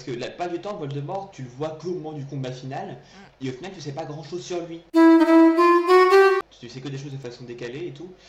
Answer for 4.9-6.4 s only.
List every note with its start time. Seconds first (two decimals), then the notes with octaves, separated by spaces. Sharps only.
4.94 E4
5.19 D#4
5.26 E4
5.56 F4
5.87 F#4
6.10 G4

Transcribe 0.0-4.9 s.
que la pas du temps, Voldemort, tu le vois qu'au moment du combat final, mm. et au final, tu sais pas grand chose sur lui.